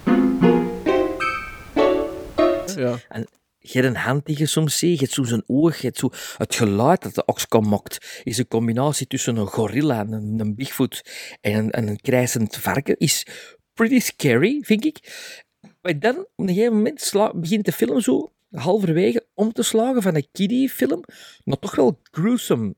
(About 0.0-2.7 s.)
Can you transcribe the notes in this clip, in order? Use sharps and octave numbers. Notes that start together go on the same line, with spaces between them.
F#3 G#3 B3 C4 F4
F3 F#3 B3 F4 G#4 A#4
D#4 E4 F#4 G4 C5
D#6 E6 G6 C#7 D7
D4 E4 F#4 A4 C#5 D5
D#4 F4 C#5 D#5 E5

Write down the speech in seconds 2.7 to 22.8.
hè. Ja. En je hebt een hand die je soms ziet, je zijn oog, je zo het geluid dat de oxcom maakt. Is een combinatie tussen een gorilla en een, een bigfoot en een, en een krijsend varken. Is pretty scary, vind ik. Maar dan, op een gegeven moment, begint de film zo halverwege om te slagen van een kiddie-film, maar toch wel gruesome.